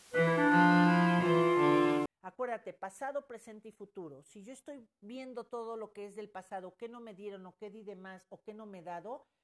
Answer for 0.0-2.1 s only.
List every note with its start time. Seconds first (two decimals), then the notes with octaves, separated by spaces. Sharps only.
0.14 E3 B4
0.27 E4
0.38 D4
0.50 F3
0.85 E4
1.21 E3 F4
1.57 D3